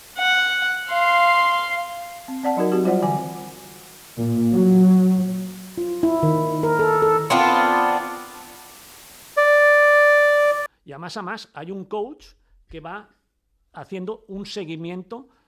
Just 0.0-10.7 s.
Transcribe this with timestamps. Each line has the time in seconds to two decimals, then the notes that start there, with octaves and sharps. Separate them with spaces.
0.18 F#5
0.90 F5 C6
2.28 C4
2.44 C4 D5 F#5 A5
2.57 F#3 D#4 F#4 A#4
2.72 C4 F#4 G4
2.84 G3 F4 C5 D5 F#5
3.02 D3 E3 G#5 D6
4.17 A#2
4.54 F#3
5.78 F4
6.03 E4
6.23 D#3
6.63 A#4
6.79 A4
7.02 A4
7.30 B3 C4 D4 F4
9.37 D5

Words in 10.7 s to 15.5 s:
Y a más a más hay un coach que va haciendo un seguimiento